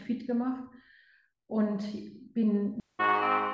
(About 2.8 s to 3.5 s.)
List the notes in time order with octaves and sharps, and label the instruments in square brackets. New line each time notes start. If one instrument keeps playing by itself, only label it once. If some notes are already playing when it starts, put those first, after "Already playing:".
[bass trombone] G#2 [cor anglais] F#4
[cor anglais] C4